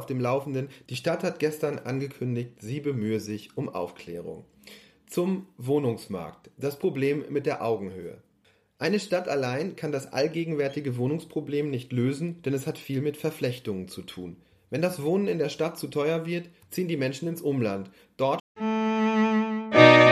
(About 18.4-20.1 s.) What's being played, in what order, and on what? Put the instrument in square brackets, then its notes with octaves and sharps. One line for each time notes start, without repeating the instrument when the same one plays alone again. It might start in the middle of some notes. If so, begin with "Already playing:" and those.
[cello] A3
[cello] B2 D5 [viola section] D#4